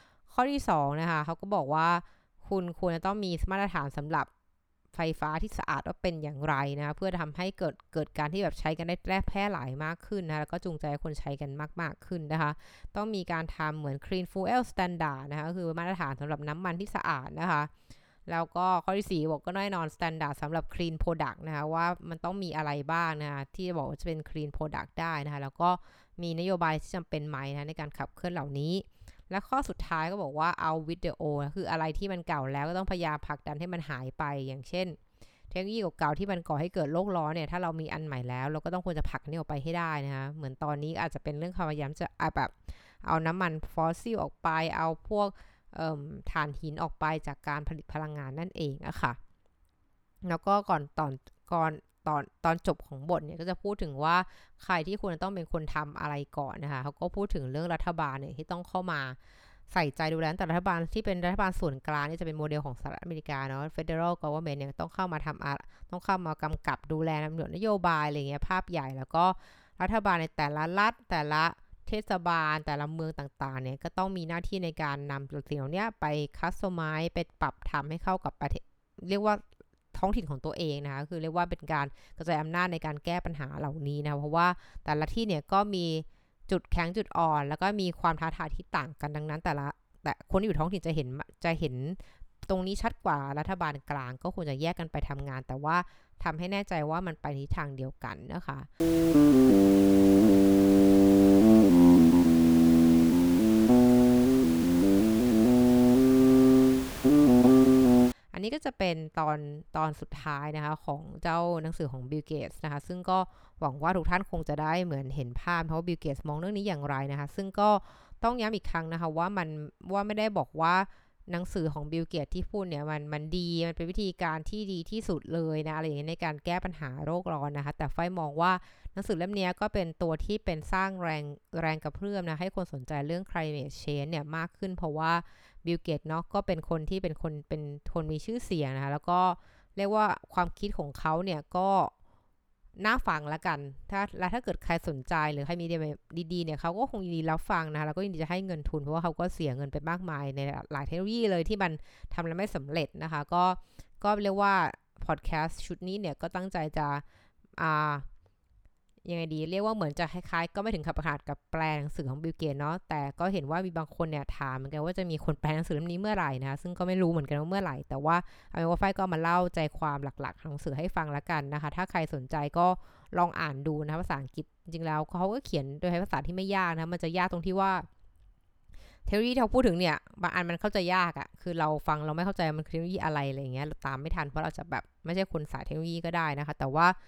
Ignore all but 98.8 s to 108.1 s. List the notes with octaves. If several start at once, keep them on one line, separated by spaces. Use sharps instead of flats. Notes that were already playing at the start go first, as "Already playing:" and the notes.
Already playing: E3
D3
C3
G2
A2
G2
A2
G2
F2
E2
F2
E2
F2
A2
B2
C3
E2
F2
G2
A2
B2
A2
B2
C3
C3
D3
B2
B2
C3
C3
B2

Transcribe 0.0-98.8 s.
ข้อที่2นะคะเขาก็บอกว่า คุณควรจะต้องมีมาตรฐานสำหรับไฟฟ้าที่สะอาดว่าเป็นอย่างไรนะเพื่อทำให้เกิดเกิดการที่แบบใช้กันได้แพร่หลายมากขึ้นนะแล้วก็จูงใจคนใช้กันมาก ๆขึ้นนะคะ ต้องมีการทำเหมือน clean fuel standard นะคะคือมาตรฐานสำหรับน้ำมันที่สะอาดนะคะ แล้วก็ข้อที่4บอกก็แน่นอน standard สำหรับ clean product นะคะว่ามันต้องมีอะไรบ้างนะคะที่บอกว่าจะเป็น clean product ได้นะคะแล้วก็ มีนโยบายที่จำเป็นไหมนะในการขับเคลื่อนเหล่านี้ และข้อสุดท้ายก็บอกว่าเอา with the old คืออะไรที่มันเก่าแล้วก็ต้องพยายามผลักดันให้มันหายไปอย่างเช่น เทคโนโลยีเก่าๆที่มันก่อให้เกิดโลกร้อนเนี่ยถ้าเรามีอันใหม่แล้ว เราก็ต้องควรจะผลักนี่ออกไปให้ได้นะคะเหมือนตอนนี้อาจจะเป็นเรื่องพยายามจะแบบเอาน้ำมันฟอสซิลออกไป เอาพวกถ่านหินออกไปจากการผลิตพลังงานนั่นเองอะค่ะแล้วก็ก่อนตอนก่อนตอนตอนจบของบทเนี่ยก็จะพูดถึงว่าใครที่ควรต้องเป็นคนทำอะไรก่อนนะคะเขาก็พูดถึงเรื่องรัฐบาลเนี่ยที่ต้องเข้ามา ใส่ใจดูแลแต่รัฐบาลที่เป็นรัฐบาลส่วนกลางนี่จะเป็นโมเดลของสหรัฐอเมริกาเนาะ federal government เนี่ยต้องเข้ามาทำต้องเข้ามากำกับดูแล นโยบายอะไรเงี้ยภาพใหญ่ แล้วก็รัฐบาลในแต่ละรัฐแต่ละเทศบาลแต่ละเมืองต่างๆเนี่ยก็ต้องมีหน้าที่ในการนำสิ่งเหล่านี้ไปคัสตอมไมซ์ไปปรับทำให้เข้ากับประเทศเรียกว่าท้องถิ่นของตัวเองนะคะคือเรียกว่าเป็นการกระจายอำนาจในการแก้ปัญหาเหล่านี้นะเพราะว่าแต่ละที่เนี่ยก็มีจุดแข็งจุดอ่อน แล้วก็มีความท้าทายที่ต่างกันดังนั้น แต่ละแต่คนที่อยู่ท้องถิ่นจะเห็นจะเห็นตรงนี้ชัดกว่ารัฐบาลกลางก็ควรจะแยกกันไปทำงาน แต่ว่าทำให้แน่ใจว่ามันไปทิศทางเดียวกันนะคะ